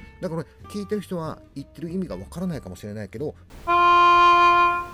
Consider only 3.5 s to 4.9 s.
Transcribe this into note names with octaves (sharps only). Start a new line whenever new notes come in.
F4